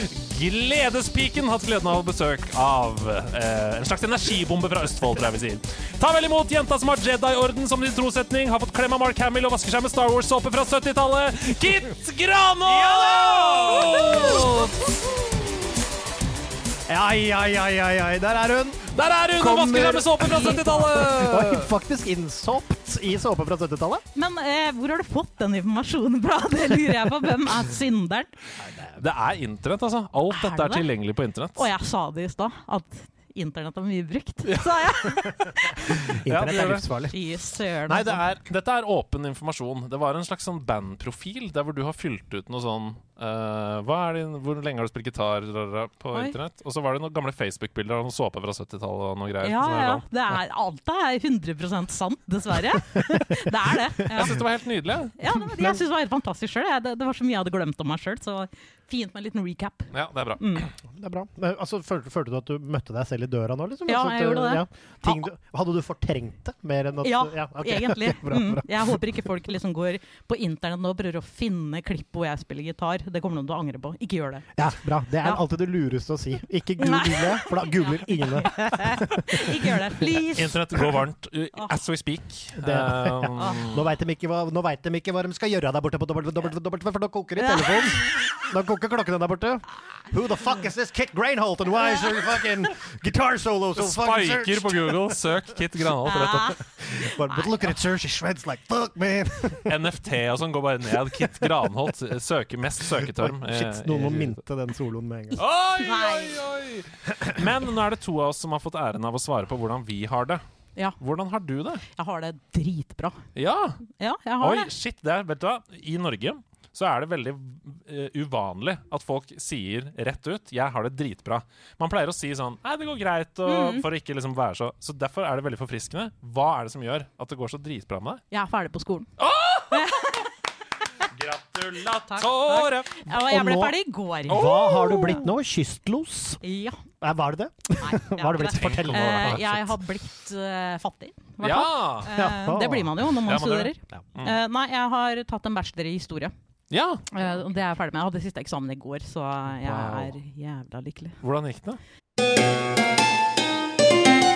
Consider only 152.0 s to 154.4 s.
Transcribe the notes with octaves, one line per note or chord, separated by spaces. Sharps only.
B3
B2
A#3
A5
D#4
D5
F4
C4
F#5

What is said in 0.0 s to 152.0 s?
gledespiken hatt gleden av besøk av eh, en slags energibombe fra Østfold, tror jeg vi sier. Ta vel imot jenta som har Jedi-orden som din trosetning, har fått klem av Mark Hamill og vasker seg med Star Wars-såpe fra 70-tallet. Kit Granholt! Ja, ai, ai, ai, ai. der er hun! Der er hun og Kommer- vasker seg med såpe fra 70-tallet! Oi, faktisk innsåpt i såpe fra 70-tallet. Men eh, hvor har du fått den informasjonen fra? Det lurer jeg på. Hvem er synderen? Det er internett, altså. Alt Er dette er det det? tilgjengelig på internett. Og jeg sa det i stad, at internett er mye brukt. Sa jeg. Internett er livsfarlig. Fy søren. Nei, det altså. er, dette er åpen informasjon. Det var en slags sånn bandprofil der hvor du har fylt ut noe sånn eh, hva er din, Hvor lenge har du spilt gitar på Oi. internett? Og så var det noen gamle Facebook-bilder av noen såpe fra 70-tallet og noe greier. Ja, ja. Det er, alt er 100 sant, dessverre. det er det. Ja. Jeg syns det var helt nydelig. Ja, det, jeg syns det var helt fantastisk sjøl. Det, det var så mye jeg hadde glemt om meg sjøl, så fint med en liten recap. Ja, det er bra. Det er bra. Men, altså, følte, følte du at du møtte deg selv i døra nå? Liksom? Ja, Altså, jeg gjorde det. ja. Ting du, hadde du fortrengt det mer enn at Ja, okay. egentlig. bra, Mm. Jeg håper ikke folk liksom går på internett nå og prøver å finne klipp hvor jeg spiller gitar. Det kommer noen til å angre på. Ikke gjør det. Ja, bra. Det er Ja. alltid det lureste å si. Ikke google for da googler ingen det. Ikke gjør det. Please! Internett går varmt uh, as we speak. Det- Um, Nå veit de, ikke hva- nå vet de ikke hva de skal gjøre der borte på dobbelt, dobbelt, dobbelt, for nå koker det i telefonen. Nå koker klokkene der borte. Who the fuck is this Kit Grainholt, and why is there fucking guitar solo so fucking Spiker på Google. Søk Kit Grainholt Rett opp. But, but look at it, sir. She shreds like fuck, man. NFT og sånn går bare ned. Kit Granholt søker mest søketerm. eh, Shit, noen må minte den soloen med en gang. Oi, oi, oi! Men nå er det to av oss som har fått æren av å svare på hvordan vi har det. Ja, Hvordan har du det? jeg har det dritbra. Ja! Ja, jeg har Oi, det. shit, det er, vet du hva? I Norge så er det veldig uh, uvanlig at folk sier rett ut 'jeg har det dritbra'. Man pleier å si sånn 'nei, det går greit', og, for å ikke liksom være så Så derfor er det veldig forfriskende. Hva er det som gjør at det går så dritbra med deg? Jeg er ferdig på skolen. Gratulatore! Ja, jeg ble ferdig i går. Hva har du blitt nå? Kystlos? Ja. Var det det? Nei, Hva har du blitt? Fortell nå. Uh, jeg har blitt uh, fattig. i hvert fall. Ja! Uh, det blir man jo når man Ja, man studerer. Eh, nei, jeg har tatt en bachelor i historie. Ja! Det er jeg ferdig med. Jeg hadde siste eksamen i går, så jeg Wow. er jævla lykkelig. Hvordan gikk det?